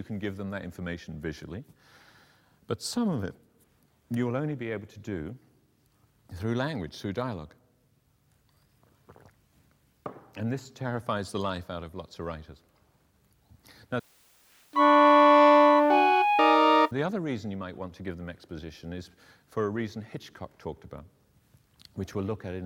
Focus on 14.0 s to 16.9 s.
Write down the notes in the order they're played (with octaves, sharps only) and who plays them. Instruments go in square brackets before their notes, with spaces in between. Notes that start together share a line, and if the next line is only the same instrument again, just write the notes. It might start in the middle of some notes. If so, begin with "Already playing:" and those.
[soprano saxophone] D4 [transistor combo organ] B5 [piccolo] C#6
[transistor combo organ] F#4 [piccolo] G#5
[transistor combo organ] D#4 A#4 D5